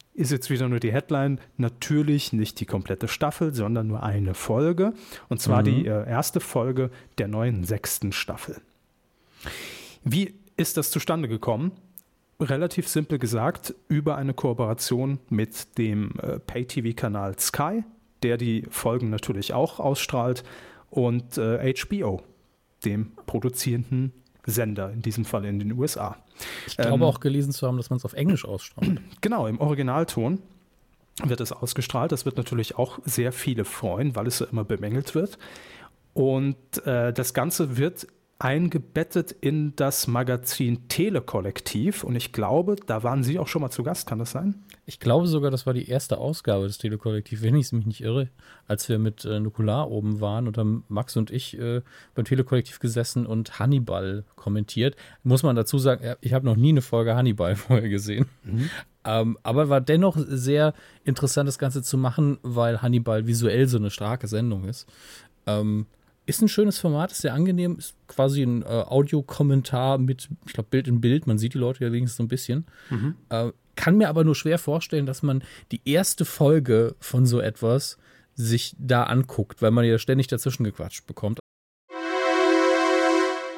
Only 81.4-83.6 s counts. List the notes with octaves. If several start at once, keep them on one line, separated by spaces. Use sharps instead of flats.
E4 F#4 C5